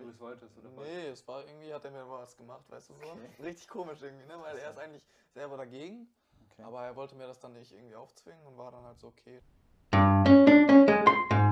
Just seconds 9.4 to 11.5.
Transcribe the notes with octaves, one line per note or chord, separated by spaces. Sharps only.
G2
C#4
D4
C#4
G#3
C6
G#2